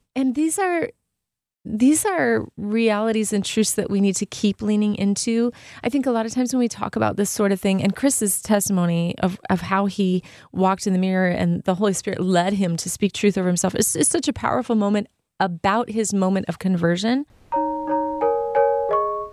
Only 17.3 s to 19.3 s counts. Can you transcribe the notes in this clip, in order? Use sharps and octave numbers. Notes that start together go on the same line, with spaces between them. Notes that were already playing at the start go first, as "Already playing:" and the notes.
D#4 C#5 A#5
D#4 C#5 A#5
A#4 C#5 G#5
A#4 C#5 G#5
G#4 D#5 C#6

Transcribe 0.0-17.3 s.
and these are these are realities and truths that we need to keep leaning into. I think a lot of times when we talk about this sort of thing, and Chris's testimony of, of how he walked in the mirror and the Holy Spirit led him to speak truth over himself it's, is such a powerful moment about his moment of conversion.